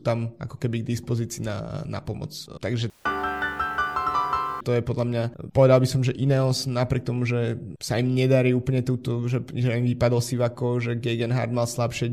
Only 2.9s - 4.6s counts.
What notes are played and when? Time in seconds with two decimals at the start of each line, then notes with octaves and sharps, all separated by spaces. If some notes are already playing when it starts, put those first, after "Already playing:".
3.05 D2 D3 G3 D6 F#6
3.23 E6 G6
3.42 F#6 A6
3.60 E6 G6
3.78 D6 F#6
3.96 C6 E6
4.07 E6
4.14 B5 D6
4.33 C6 E6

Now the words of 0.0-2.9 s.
tam ako keby k dispozícii na, na pomoc. Takže